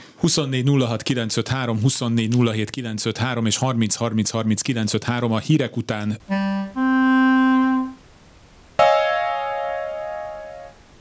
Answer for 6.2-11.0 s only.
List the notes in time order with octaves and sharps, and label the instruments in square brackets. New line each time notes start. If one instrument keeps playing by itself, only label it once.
[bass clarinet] G3
C4
[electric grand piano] C#5 D#5 F5 G#5 E6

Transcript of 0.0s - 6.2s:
24 06 953, 24 07 953 és 30 30 30 953 a hírek után